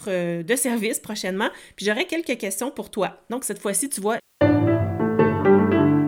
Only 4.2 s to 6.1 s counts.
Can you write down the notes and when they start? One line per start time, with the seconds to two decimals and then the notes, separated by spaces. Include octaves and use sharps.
4.41 A1 D4 D5
4.61 A2
4.67 E4 E5
4.80 A1
5.00 A3
5.19 G1 A3 A4
5.39 G2
5.45 G3 G4
5.58 A3
5.71 E4
5.78 D3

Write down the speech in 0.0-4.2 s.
euh, de service prochainement, puis j'aurais quelques questions pour toi. Donc, cette fois-ci, tu vois,